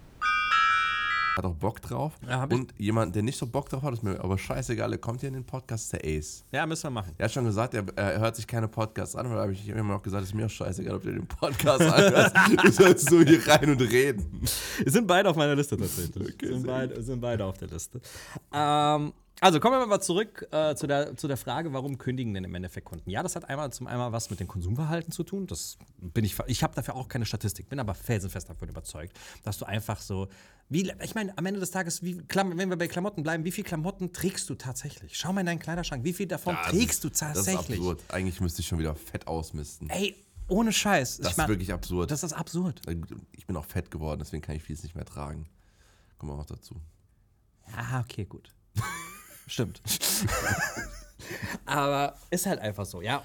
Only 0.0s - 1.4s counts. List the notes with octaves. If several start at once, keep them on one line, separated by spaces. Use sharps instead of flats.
D#6 F#6 G6 D7
E6 F6 G#6 A#6 E7
F#6
B6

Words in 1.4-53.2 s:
hat auch Bock drauf. Ja. Und jemand, der nicht so Bock drauf hat, ist mir aber scheißegal, der kommt hier in den Podcast, ist der Ace. Ja, müssen wir machen. Er hat schon gesagt, er, er hört sich keine Podcasts an, weil habe ich immer noch gesagt, ist mir auch scheißegal, ob du den Podcast anhörst. Du sollst so hier rein und reden. Sind beide auf meiner Liste tatsächlich. sind, beide, sind beide auf der Liste. Ähm, also kommen wir mal zurück äh, zu, der, zu der Frage, warum kündigen denn im Endeffekt Kunden? Ja, das hat einmal zum einmal was mit dem Konsumverhalten zu tun. Das bin ich. Ich habe dafür auch keine Statistik, bin aber felsenfest davon überzeugt, dass du einfach so. Wie, ich meine, am Ende des Tages, wie, wenn wir bei Klamotten bleiben, wie viel Klamotten trägst du tatsächlich? Schau mal in deinen Kleiderschrank, wie viel davon Ja, das trägst du ist- Das tatsächlich? ist absurd. Eigentlich müsste ich schon wieder fett ausmisten. Ey, ohne Scheiß. Das ich mein, ist wirklich absurd. Das ist absurd. ich bin auch fett geworden, deswegen kann ich vieles nicht mehr tragen. Kommen wir auch dazu. Ah, okay, gut. Stimmt. Aber ist halt einfach so, ja.